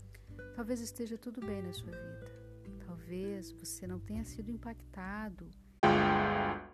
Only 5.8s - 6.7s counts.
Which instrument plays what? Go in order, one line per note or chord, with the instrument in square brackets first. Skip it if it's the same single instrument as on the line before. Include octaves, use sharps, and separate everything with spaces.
[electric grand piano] G1 D2 G#3 F4 G#4 G5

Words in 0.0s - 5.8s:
Talvez esteja tudo bem na sua vida. Talvez você não tenha sido impactado,